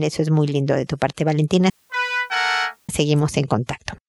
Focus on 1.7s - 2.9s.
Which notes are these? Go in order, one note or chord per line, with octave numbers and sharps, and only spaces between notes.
B4
A3 A#3 A4 A#4 F#5 G#5